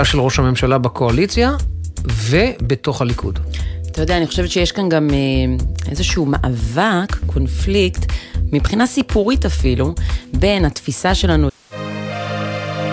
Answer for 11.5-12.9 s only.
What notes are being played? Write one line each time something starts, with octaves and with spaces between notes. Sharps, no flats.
G#2 D#3 C5 D#5
D5 F5
D5 F5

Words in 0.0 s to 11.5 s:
של ראש הממשלה בקואליציה ובתוך הליכוד. אתה יודע, אני חושבת שיש כאן גם אה, איזשהו מאבק, קונפליקט, מבחינה סיפורית אפילו, בין התפיסה שלנו